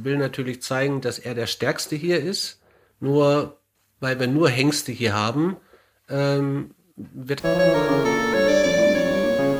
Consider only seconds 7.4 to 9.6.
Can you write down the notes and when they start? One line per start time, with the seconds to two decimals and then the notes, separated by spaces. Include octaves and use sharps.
7.44 E3 C#5
7.54 F3
7.59 C#5
7.64 E3
7.74 D3 A#4
7.89 C#3
8.04 A#2 A4
8.34 G2 C#5
8.48 G2 D5
8.63 F2 D5
8.77 A2
8.85 G2
8.94 F2 C#5
9.04 F2
9.09 G2
9.24 A#2
9.39 C#3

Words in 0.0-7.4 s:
will natürlich zeigen, dass er der Stärkste hier ist. Nur, weil wir nur Hengste hier haben, ähm, wird